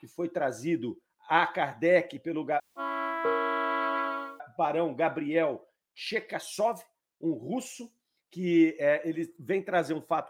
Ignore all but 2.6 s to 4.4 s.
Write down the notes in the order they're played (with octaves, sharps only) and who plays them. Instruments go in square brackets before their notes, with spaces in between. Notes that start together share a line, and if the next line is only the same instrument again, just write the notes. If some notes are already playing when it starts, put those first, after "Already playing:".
[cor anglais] C#4 [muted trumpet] E4
[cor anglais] C#4 [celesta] A#4